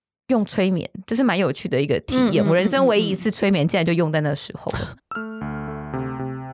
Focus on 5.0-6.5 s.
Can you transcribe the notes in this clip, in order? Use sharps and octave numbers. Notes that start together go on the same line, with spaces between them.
E6
A3 F6
D2
A3
C3
C3